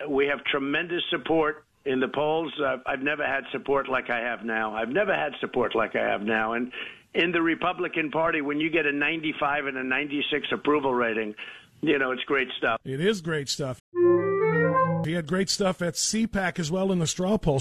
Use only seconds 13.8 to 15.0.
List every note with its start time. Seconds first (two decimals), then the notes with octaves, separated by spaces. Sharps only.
13.95 A2 F3 F4
14.17 G4
14.39 G2 E3 A4
14.50 A#4
14.62 C5
14.72 C5
14.83 A2 E3